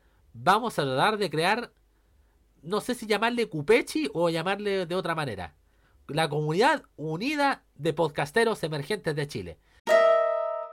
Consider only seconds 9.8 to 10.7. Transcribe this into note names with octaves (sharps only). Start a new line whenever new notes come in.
A#4 D#5 E5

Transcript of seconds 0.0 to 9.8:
vamos a tratar de crear, no sé si llamarle Cupechi o llamarle de otra manera. La comunidad unida de podcasteros emergentes de Chile.